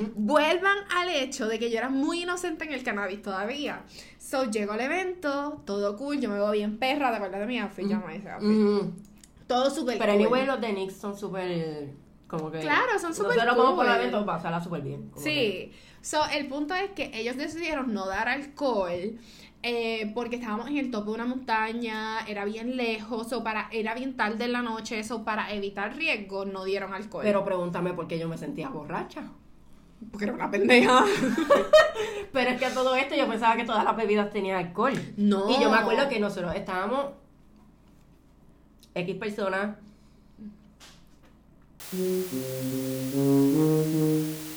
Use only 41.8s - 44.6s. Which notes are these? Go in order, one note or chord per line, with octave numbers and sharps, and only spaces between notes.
F#3
C3
C3
C#3
D#3
D#3